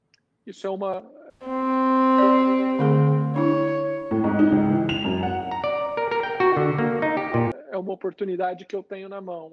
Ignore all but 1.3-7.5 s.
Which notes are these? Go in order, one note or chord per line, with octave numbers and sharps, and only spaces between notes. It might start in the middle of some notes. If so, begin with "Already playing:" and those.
C4
G4 D5
D3 A3 G#4
D4 E4 C#5
A2
G#2
D#4
C#2
E3
F7
F#2
F#5
A#5
D5
A#4
A#4
G5
F#4
D3
A#3
D#4
G4
A#2